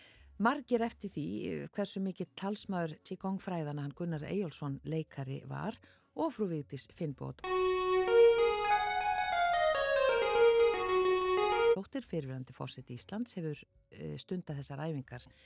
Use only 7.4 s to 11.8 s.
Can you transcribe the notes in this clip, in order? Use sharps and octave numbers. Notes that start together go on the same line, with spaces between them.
F#4
A#4
G#4
G#5
F#5
F#5
G#5
F#5
F5
D#5
C#5
C5
A#4
G#4
A#4
G#4
F#4
F#4
F#4
F#4
G#4
A#4